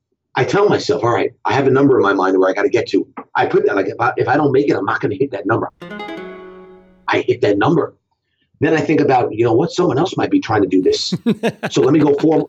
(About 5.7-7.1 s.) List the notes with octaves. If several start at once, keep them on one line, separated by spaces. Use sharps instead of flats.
F3
G#3
G#4
E4
F#3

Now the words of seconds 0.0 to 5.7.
I tell myself, all right, I have a number in my mind where I got to get to. I put that like if I, if I don't make it, I'm not going to hit that number.